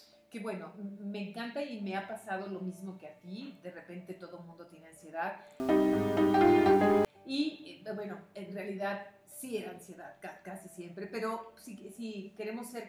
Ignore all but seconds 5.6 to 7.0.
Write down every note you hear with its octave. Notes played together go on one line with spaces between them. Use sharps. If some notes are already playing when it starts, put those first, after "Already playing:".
Already playing: C3
G3 D#4
G#2
G3 D#4
G4
G#2 F4
G2 G3 G4
G#3 G#4
G3